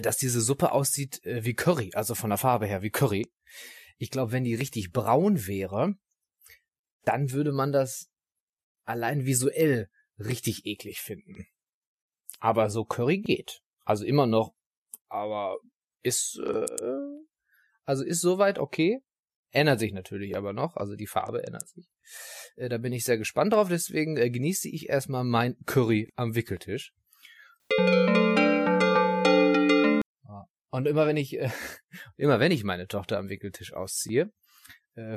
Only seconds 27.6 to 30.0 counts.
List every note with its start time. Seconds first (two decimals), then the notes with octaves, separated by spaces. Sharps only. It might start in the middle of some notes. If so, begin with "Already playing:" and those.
27.71 A4 C5
27.78 F#3
27.87 C5
27.93 B4
28.08 A3
28.15 A4 C5
28.36 D4 B4 D5
28.66 F#3
28.80 A4 C5
28.95 F#3
29.25 D4 A4 C5
29.54 D4
29.69 A4 C5
29.84 A3